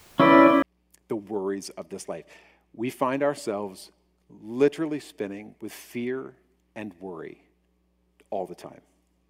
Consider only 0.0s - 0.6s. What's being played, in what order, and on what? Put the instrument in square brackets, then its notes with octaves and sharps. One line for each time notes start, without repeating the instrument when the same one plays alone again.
[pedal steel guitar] C#4 E4 B4 D5